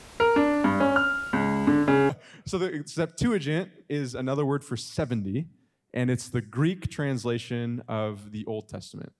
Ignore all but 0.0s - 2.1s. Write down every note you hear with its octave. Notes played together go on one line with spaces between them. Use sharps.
A#4
D4
G2
C#4
F6
C#2
D3
C#3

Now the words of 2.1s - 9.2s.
so the Septuagint is another word for 70, and it's the Greek translation of the Old Testament.